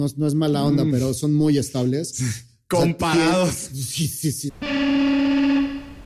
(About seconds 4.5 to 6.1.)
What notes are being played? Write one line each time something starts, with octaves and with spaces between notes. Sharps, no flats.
C#4 D4